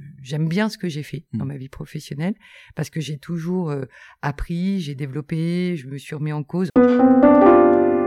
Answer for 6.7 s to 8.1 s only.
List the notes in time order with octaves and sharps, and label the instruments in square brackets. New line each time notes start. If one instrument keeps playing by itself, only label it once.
[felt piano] B3
C4
D4
G4
F4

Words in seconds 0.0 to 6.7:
j'aime bien ce que j'ai fait dans Mhm. ma vie professionnelle parce que j'ai toujours euh, appris, j'ai développé, je me suis remis en cause.